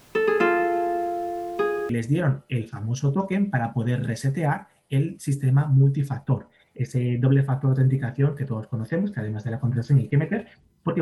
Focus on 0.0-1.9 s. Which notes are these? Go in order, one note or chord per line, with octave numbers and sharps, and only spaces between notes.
A4
G#4
F4 A4
G#4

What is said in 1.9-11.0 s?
les dieron el famoso token para poder resetear el sistema multifactor, ese doble factor de autenticación que todos conocemos, que además de la contraseña hay que meter, porque